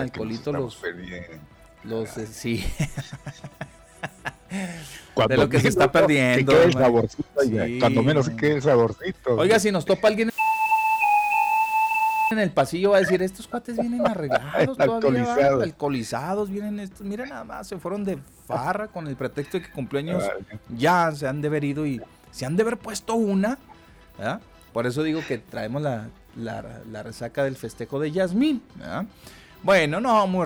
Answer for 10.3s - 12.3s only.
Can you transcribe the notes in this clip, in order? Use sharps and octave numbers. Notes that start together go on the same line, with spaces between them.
A5
A5
G#5
A5
A5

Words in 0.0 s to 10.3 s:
alcoholito los. Los, eh, sí. de lo que se está perdiendo. el saborcito, cuando menos se quede el saborcito. Oiga, si nos topa alguien